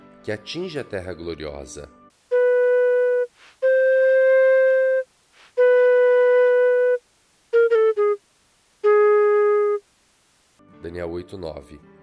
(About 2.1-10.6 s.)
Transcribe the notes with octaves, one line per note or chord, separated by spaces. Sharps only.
B4
C5
B4
A#4
A#4
A4
G#4
G#4